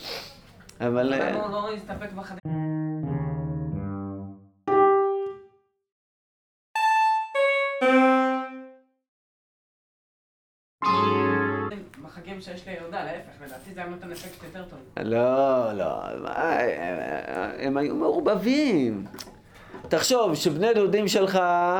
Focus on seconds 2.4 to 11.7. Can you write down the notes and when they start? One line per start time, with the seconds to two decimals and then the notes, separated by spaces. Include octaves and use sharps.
2.45 D#3
3.03 D#2 C#3
3.72 G2
4.68 G4
6.75 A5
7.35 C#5
7.81 C4
10.82 G#2 F#3 C#4 G#4 A4 C6 D#6